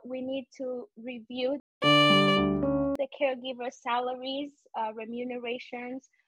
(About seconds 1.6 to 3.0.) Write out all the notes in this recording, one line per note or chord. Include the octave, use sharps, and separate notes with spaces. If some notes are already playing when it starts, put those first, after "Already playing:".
D3 D5
G3
D2
C#4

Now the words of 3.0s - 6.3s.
the caregiver salaries, uh, remunerations.